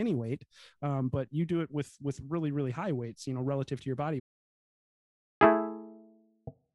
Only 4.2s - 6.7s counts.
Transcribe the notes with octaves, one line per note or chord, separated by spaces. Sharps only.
A3 E4 G#4